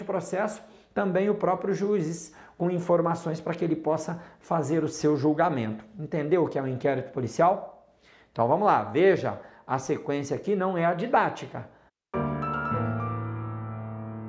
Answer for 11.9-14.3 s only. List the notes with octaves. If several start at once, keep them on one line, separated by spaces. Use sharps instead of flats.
D2 D3 G3 A#3 D6
E6
F6
E6
A2 E3 A#3
D6